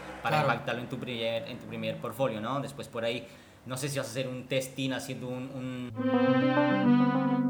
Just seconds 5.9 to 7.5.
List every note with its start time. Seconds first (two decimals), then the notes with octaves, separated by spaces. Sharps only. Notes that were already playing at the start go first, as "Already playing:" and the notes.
Already playing: A2
5.99 B3 C4
6.14 B3
6.27 C3
6.42 D4
6.57 D4
6.71 G3
6.86 D3 B3
7.00 C4
7.15 C4